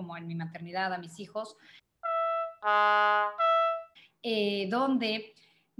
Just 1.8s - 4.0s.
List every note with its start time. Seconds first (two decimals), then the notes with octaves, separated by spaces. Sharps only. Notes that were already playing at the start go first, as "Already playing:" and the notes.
2.04 E5
2.65 G#3
3.40 E5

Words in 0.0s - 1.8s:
Como en mi maternidad, a mis hijos,